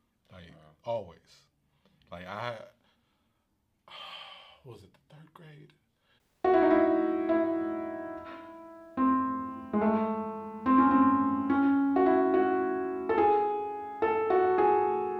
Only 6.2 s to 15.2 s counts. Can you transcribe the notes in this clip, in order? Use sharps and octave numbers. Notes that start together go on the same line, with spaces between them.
F#4
E4
D#4
E4
E4
C4
G#3
A3
C4
C#4
C4
C#4
F#4
E4
F#4
A4
G#4
A4
F#4
G#4